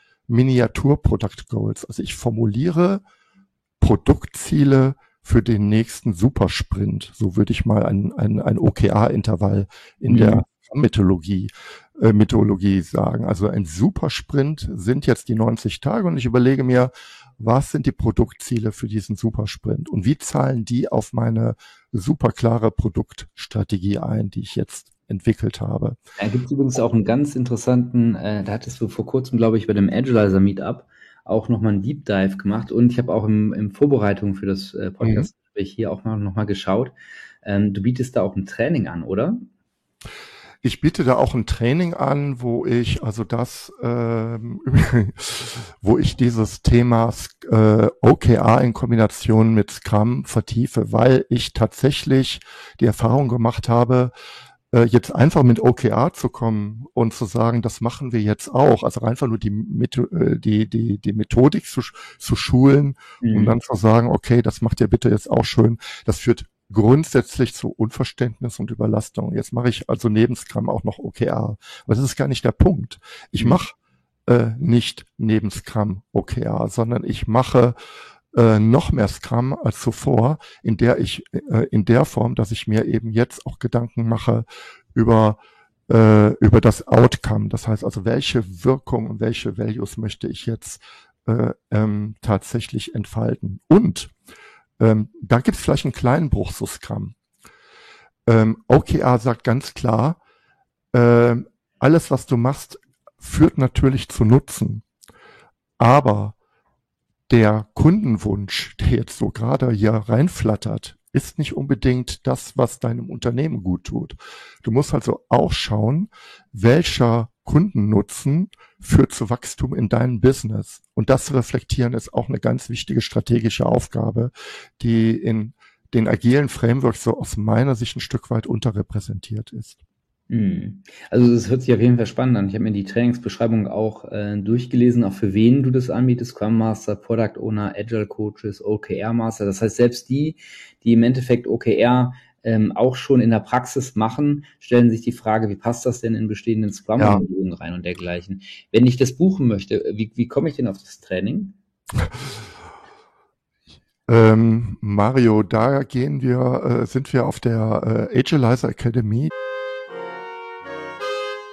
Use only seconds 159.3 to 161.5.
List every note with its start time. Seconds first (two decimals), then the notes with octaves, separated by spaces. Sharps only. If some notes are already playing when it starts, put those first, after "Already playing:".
Already playing: G#4 C5
159.88 C#3 F3 A#3 C#4 F#4 A#4
160.63 F#2 D#3 A#3 D#4 A#4 C#5
161.00 G#4 C5